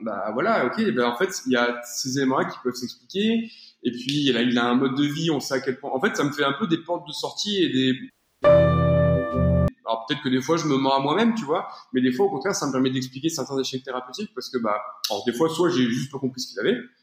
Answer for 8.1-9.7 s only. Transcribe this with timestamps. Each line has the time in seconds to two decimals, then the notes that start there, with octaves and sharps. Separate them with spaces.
8.44 F2 C3 E3 D5
9.33 E2 C3 F3